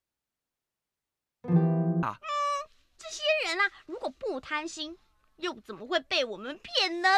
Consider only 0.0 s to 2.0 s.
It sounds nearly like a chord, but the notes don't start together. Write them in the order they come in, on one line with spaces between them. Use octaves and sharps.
B3 F3 E3 G4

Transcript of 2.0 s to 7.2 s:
嗯，这些人啊，如果不贪心。又怎么会被我们骗呢？